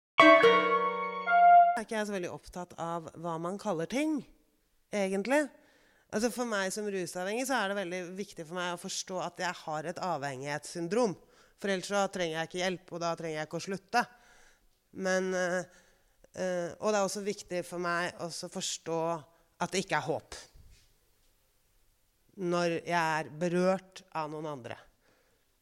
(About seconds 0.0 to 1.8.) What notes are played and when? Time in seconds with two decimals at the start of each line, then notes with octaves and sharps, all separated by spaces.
0.20 D#4 D5 E5 C#6
0.42 F#3 A#4 B4
1.26 F5